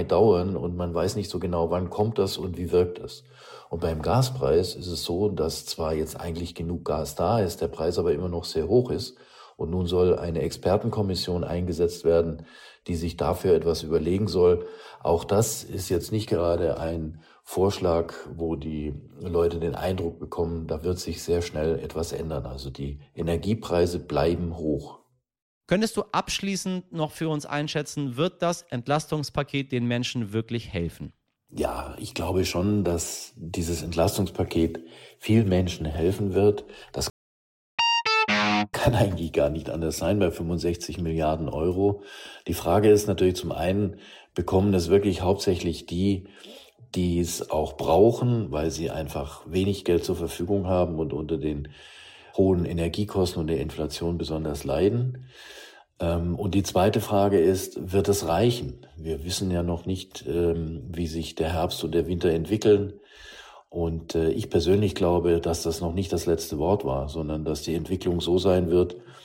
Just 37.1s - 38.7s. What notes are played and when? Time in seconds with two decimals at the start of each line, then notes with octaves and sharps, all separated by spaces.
37.79 A#5
38.06 A4
38.29 G#2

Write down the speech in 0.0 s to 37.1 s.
dauern und man weiß nicht so genau, wann kommt das und wie wirkt das. Und beim Gaspreis ist es so, dass zwar jetzt eigentlich genug Gas da ist, der Preis aber immer noch sehr hoch ist. Und nun soll eine Expertenkommission eingesetzt werden, die sich dafür etwas überlegen soll. Auch das ist jetzt nicht gerade ein Vorschlag, wo die Leute den Eindruck bekommen, da wird sich sehr schnell etwas ändern. Also die Energiepreise bleiben hoch. Könntest du abschließend noch für uns einschätzen, wird das Entlastungspaket den Menschen wirklich helfen? Ja, ich glaube schon, dass dieses Entlastungspaket vielen Menschen helfen wird. Das